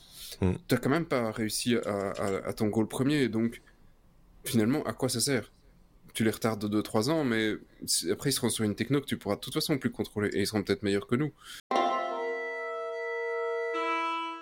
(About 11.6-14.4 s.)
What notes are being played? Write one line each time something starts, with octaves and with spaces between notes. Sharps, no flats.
C4 F4 E5
A#4
E4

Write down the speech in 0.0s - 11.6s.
Mm. T'as quand même pas réussi à, à, à ton goal premier, donc finalement, à quoi ça sert? Tu les retardes de 2-3 ans, mais après ils seront sur une techno que tu pourras de toute façon plus contrôler et ils seront peut-être meilleurs que nous.